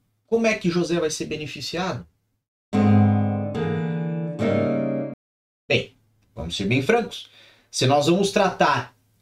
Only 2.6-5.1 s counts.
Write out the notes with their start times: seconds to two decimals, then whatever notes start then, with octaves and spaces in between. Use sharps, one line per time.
2.73 G#2 D3 B3 C4 G#4
3.55 D3 E3 A#3 G#4
4.39 C#3 G3 A#3 D#4 E5